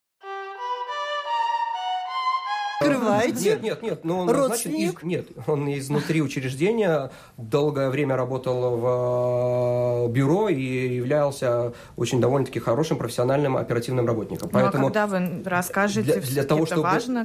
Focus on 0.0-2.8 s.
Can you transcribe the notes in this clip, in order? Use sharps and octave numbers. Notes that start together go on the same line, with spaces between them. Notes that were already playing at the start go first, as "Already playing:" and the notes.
G4
B4
D5
A#5
F#5
C6
G#5